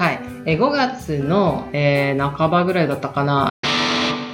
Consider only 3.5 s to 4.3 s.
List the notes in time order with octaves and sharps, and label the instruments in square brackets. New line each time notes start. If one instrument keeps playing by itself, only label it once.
[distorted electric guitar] E2 D3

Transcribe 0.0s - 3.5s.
はい。えー5月の、えー半ばぐらいだったかな。